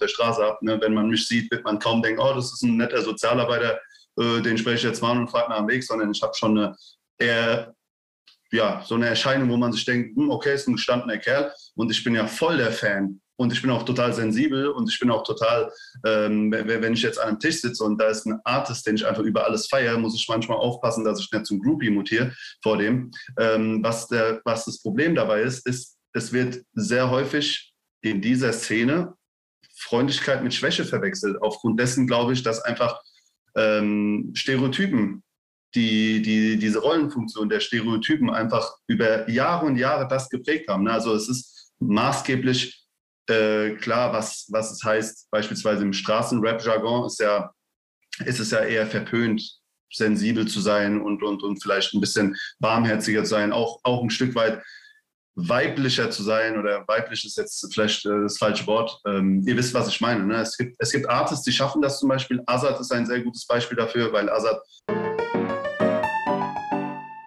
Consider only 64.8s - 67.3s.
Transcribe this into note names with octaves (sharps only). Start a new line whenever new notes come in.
A#2 F3 G#3 A4
A4
A#4
A2 F#3 A#3 C#4
C#5
D5
A2 F#3 A#3 C#4 D#5
A5
D3 G3 B3 D4 B5
G#5
G#5
D3 G3 B3 D4 A5